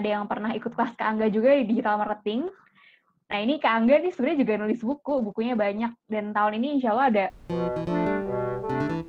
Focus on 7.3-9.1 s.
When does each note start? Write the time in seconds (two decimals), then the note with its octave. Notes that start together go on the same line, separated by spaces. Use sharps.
7.50 B2 F3
7.76 E3
7.87 F3 A3 D4
8.06 G3
8.25 B2
8.62 A3
8.67 C3 D4
8.80 D3
8.90 E3